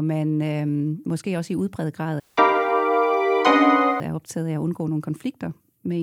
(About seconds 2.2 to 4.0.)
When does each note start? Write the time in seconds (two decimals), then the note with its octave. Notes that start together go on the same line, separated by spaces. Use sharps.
2.37 D#4 G4 A#4 F5 B5 D6
3.45 C#4 D4 B4 D#5 F#5 C6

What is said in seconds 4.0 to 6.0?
er optaget af at undgå nogle konflikter med